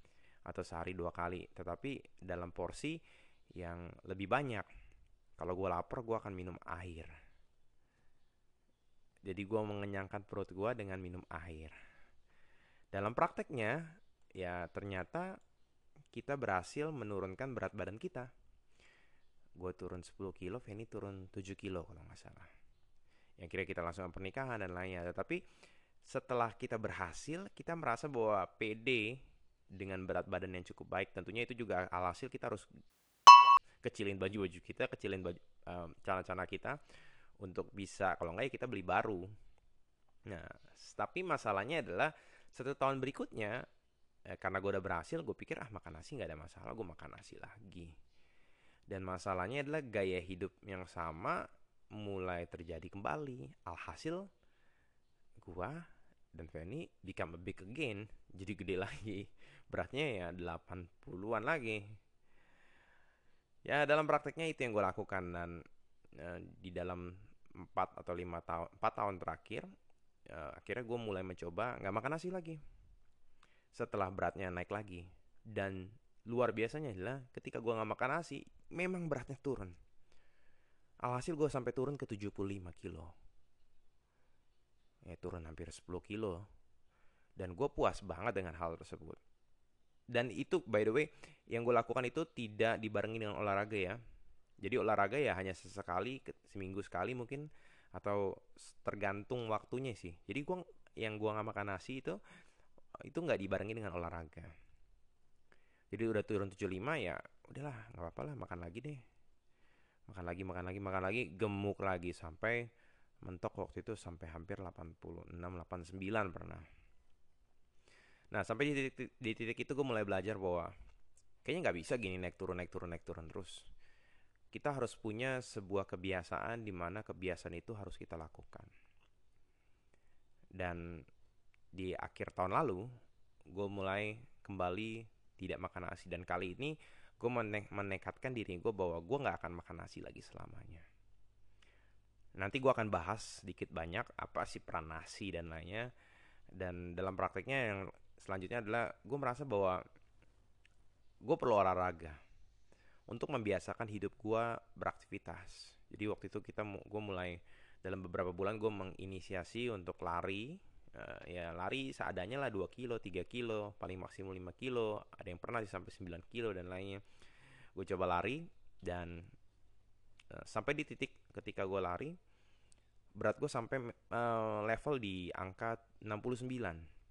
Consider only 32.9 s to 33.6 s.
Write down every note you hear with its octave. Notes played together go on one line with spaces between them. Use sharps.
B5 C#6